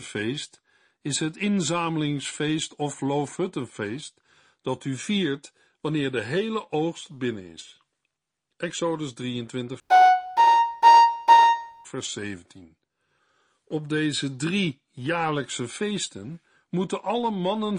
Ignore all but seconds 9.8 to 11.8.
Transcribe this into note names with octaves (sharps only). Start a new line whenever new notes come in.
F#5
A#5
A#5
A#5